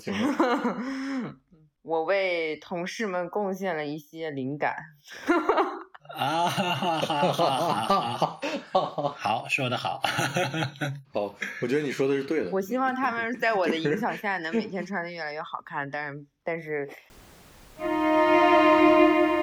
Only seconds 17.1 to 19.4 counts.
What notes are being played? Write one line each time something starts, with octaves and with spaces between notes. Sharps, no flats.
D#4 F4